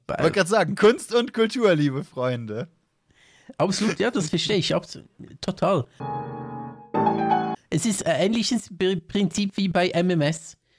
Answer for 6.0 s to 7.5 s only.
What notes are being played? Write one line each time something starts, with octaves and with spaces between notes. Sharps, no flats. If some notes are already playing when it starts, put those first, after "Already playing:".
Already playing: F1 D#2 C#3 G#5
A1 A2 E3 G3 A5
G#5
G5
F#5 G#5